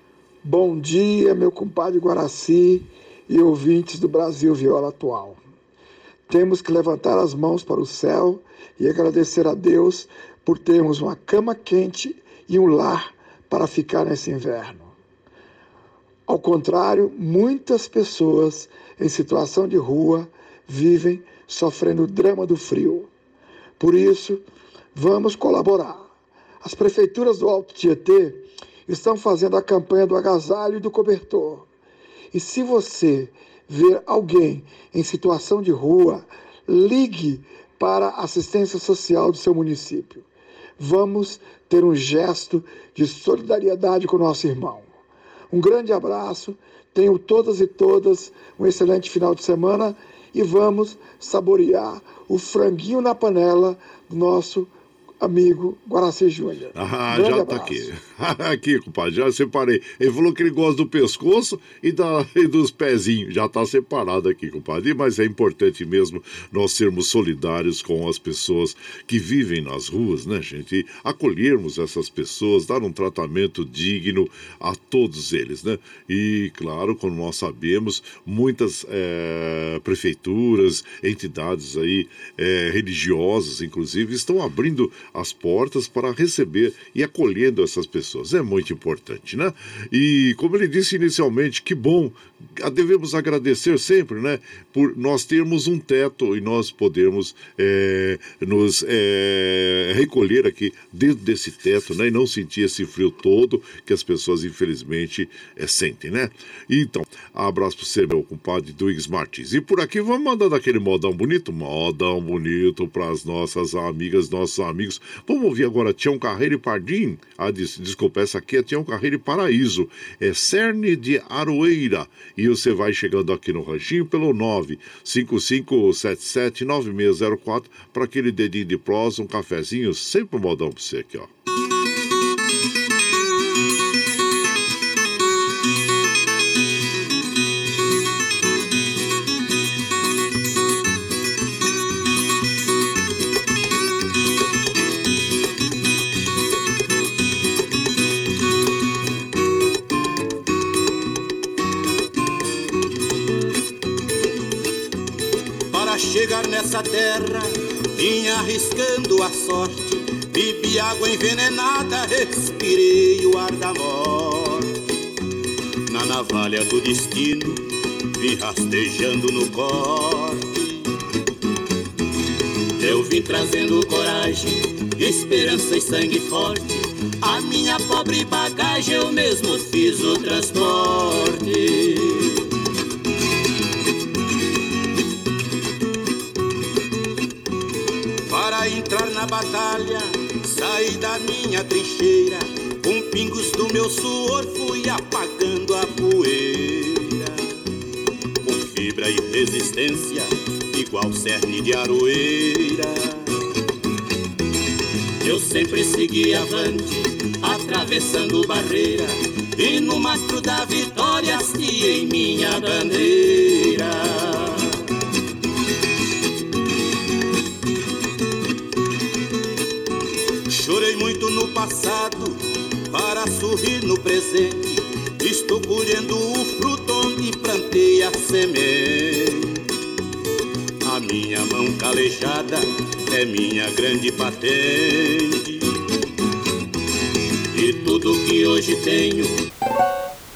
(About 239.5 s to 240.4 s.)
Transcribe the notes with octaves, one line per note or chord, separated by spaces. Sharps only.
C5 C#5 F#5 G5 A5